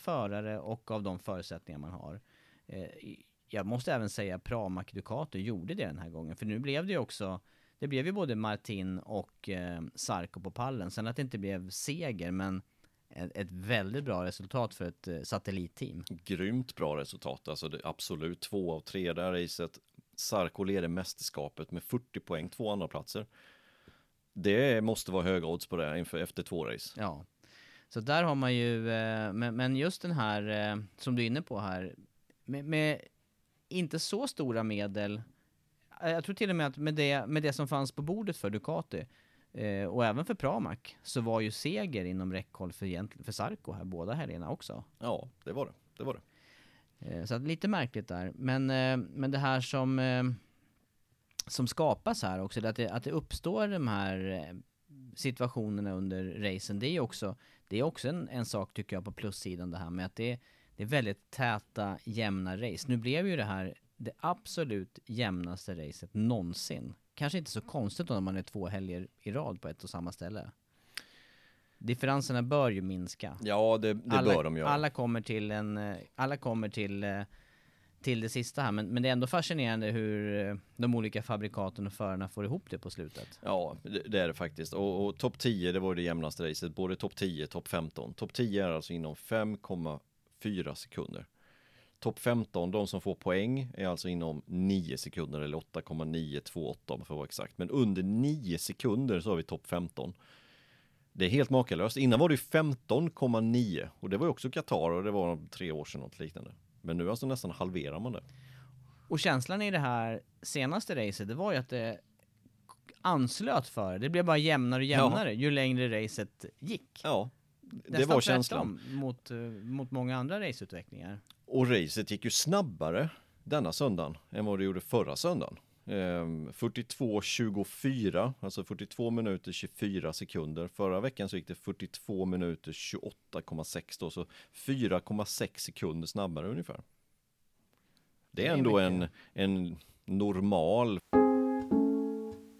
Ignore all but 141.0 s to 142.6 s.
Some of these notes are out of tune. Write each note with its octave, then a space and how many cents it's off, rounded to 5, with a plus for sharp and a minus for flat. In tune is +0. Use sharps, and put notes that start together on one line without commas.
C4 +0 G#4 +0
A3 +0 C#4 +0